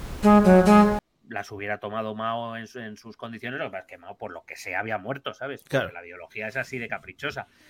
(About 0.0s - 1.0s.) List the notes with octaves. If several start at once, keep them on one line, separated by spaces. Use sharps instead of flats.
G#3
F#3
G#3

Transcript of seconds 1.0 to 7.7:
las hubiera tomado Mao en, sus condiciones, lo que pasa es que Mao, por lo que sea, había muerto, ¿sabes? Claro. la biología es así de caprichosa